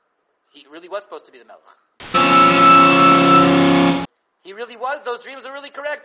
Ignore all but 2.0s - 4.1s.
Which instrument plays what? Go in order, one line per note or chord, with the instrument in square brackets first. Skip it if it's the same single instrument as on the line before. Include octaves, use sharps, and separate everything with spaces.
[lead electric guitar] F3 C#4 [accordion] E6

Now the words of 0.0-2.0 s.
He really was supposed to be the Melech.